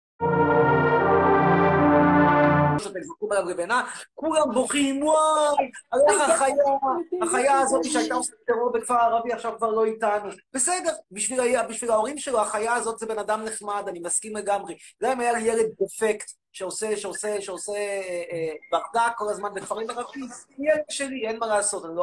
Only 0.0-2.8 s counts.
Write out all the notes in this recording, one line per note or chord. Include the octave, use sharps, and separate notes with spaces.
F2 D3 A#4
F2 C3 A#4
F2 D3 G4
F2 D3
F2 D3 D4
F2 D3 D4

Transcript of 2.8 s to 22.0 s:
שותק, זורקים עליו לבנה, כולם בוכים, וואי, הלך החיה, החיה הזאת שהייתה עושה טרור בכפר הערבי, עכשיו כבר לא איתנו. בסדר, בשביל, בשביל ההורים שלו, החיה הזאת זה בן אדם נחמד, אני מסכים לגמרי. גם אם היה לי ילד דפקט, שעושה, שעושה, שעושה אה, אה, ברדק כל הזמן בכפרים ערבים, ילד שלי, אין מה לעשות, אני לא